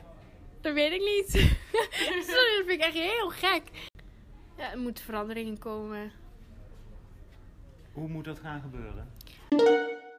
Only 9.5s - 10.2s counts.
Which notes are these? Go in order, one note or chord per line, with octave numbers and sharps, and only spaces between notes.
D4
A#4
F#5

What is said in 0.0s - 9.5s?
Dat weet ik niet. dat vind ik echt heel gek. Ja, er moet verandering in komen. Hoe moet dat gaan gebeuren?